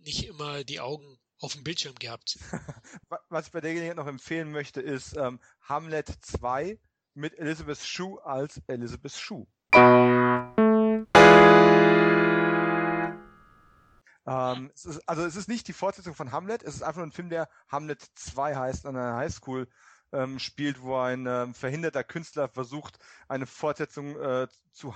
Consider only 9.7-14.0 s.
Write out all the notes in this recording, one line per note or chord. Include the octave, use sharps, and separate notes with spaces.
B2 F#4 D#5 B5 D7
A3
E3 G#3 F4 G#4 B4 D5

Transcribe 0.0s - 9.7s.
nicht immer die Augen auf dem Bildschirm gehabt. Wa- Was ich bei der Gelegenheit noch empfehlen möchte, ist ähm, Hamlet 2 mit Elizabeth Shue als Elizabeth Shue.